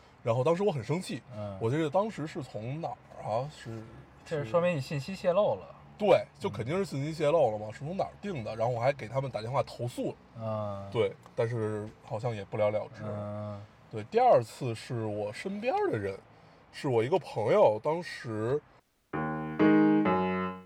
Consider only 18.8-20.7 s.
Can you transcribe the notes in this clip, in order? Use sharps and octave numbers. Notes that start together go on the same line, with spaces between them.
D#2
D#3 G#3 D#4
F#2